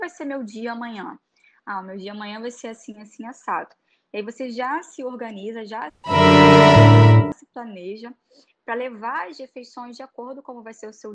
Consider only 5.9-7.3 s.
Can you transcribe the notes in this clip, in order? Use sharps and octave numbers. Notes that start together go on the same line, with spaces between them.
F#2 D3 G3 A#4 E5 B5
A2